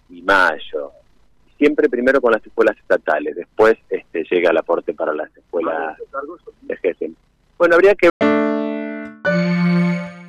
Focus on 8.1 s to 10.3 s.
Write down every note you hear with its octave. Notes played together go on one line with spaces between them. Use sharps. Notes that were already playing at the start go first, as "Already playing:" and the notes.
A3 D4
F3 D5 F#6 C#7